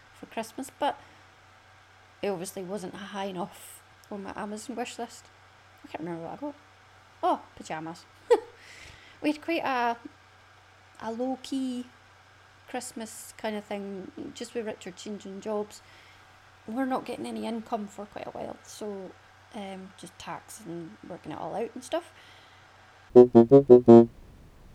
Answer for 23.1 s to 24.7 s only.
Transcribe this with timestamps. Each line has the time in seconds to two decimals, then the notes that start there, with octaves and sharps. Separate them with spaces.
23.16 B2
23.35 A#2
23.52 C#3
23.70 B2
23.88 A#2